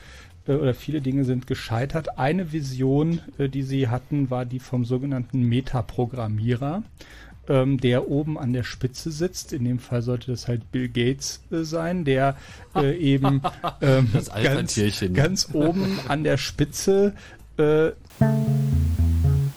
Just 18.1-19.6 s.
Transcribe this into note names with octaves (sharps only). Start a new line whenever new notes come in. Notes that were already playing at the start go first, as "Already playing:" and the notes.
C#3 A3
C#3
E2
E2
C#3